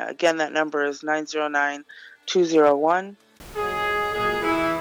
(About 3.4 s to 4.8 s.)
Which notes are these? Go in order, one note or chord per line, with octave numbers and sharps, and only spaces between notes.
A#2 F#3 G#3 G#4
A#2 F#3 G#3 G#4
E3 E4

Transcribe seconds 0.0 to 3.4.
Again, that number is 909 201